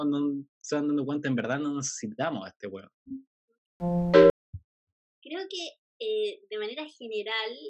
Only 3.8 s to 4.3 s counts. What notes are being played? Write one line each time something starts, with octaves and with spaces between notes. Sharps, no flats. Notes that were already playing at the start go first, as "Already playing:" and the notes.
Already playing: F3
D#4 G4 A#4 C#5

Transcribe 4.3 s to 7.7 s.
Creo que eh, de manera general,